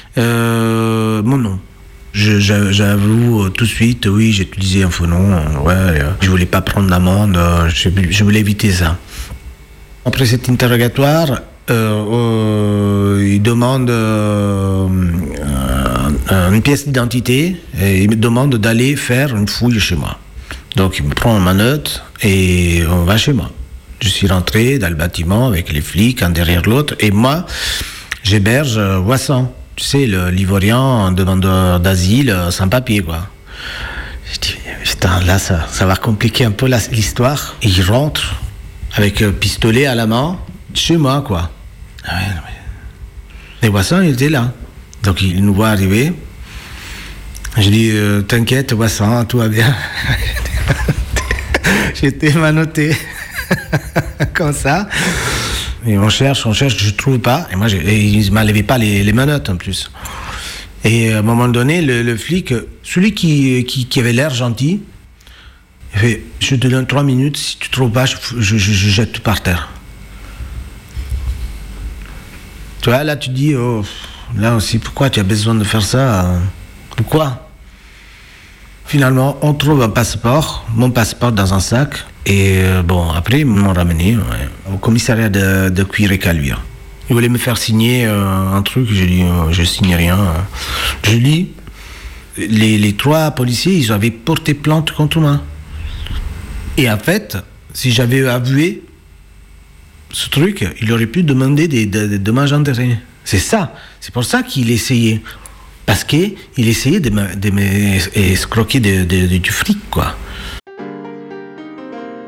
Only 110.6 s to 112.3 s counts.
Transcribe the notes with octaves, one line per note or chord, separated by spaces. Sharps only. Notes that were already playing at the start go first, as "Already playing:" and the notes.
G4
D3 G3 A#3 G#4
A#4
G4
D#4
C4
A#3
C4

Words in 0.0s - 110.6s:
euh, mon nom. J'avoue euh, tout de suite, oui, j'ai utilisé un faux nom. Ouais, je voulais pas prendre l'amende, je, je voulais éviter ça. Après cet interrogatoire, euh, il demande euh, euh, une pièce d'identité et il me demande d'aller faire une fouille chez moi. Donc il me prend ma note et on va chez moi. Je suis rentré dans le bâtiment avec les flics, un derrière l'autre, et moi, j'héberge euh, Wassan. Tu sais, le l'Ivoirien, demandeur d'asile, euh, sans papier, quoi. Je dis, putain, là, ça, va compliquer un peu l'histoire. Il rentre avec un pistolet à la main, chez moi, quoi. Ah Et Wassan, il était là. Donc il nous voit arriver. Je dis, euh, t'inquiète, Wassan, tout va bien. J'étais manoté comme ça. Et on cherche, on cherche, je trouve pas. Et moi, et il m'enlevait pas les, manottes en plus. Et à un moment donné, le, flic, celui qui, qui, avait l'air gentil, il fait Je te donne trois minutes, si tu trouves pas, je, je, je- je jette tout par terre. Tu vois, là, tu dis oh, Là aussi, pourquoi tu as besoin de faire ça? Pourquoi? Finalement, on trouve un passeport, mon passeport dans un sac. Et euh, bon, après, ils m'ont ramené au commissariat de, de Cuir et Caluire. Ils voulaient me faire signer euh, un truc, j'ai dit, euh, je signe rien. Je lis, les, les trois policiers, ils avaient porté plainte contre moi. Et en fait, si j'avais avoué ce truc, il aurait pu demander des, des- des dommages intérêts. C'est ça. C'est pour ça qu'il essayait. Parce qu'il essayait de me, de de- du fric, quoi.